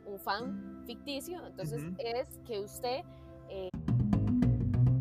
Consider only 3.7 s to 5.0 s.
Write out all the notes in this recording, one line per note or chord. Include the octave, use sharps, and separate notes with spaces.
D#2
A#2
G#2
G#1
B3
A#1
G1
B2
C3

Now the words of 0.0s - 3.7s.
Un fan ficticio, entonces es que usted